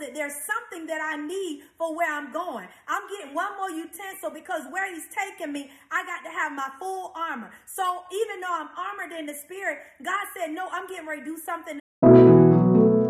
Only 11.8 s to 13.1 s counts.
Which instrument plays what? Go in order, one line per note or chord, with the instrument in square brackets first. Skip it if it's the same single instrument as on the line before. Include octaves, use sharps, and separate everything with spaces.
[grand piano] B2 B3 E4 [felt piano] A3
[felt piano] E3
F#3
A3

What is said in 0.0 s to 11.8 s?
that there's something that I need for where I'm going. I'm getting one more utensil because where he's taking me, I got to have my full armor. So even though I'm armored in the spirit, God said, no, I'm getting ready to do something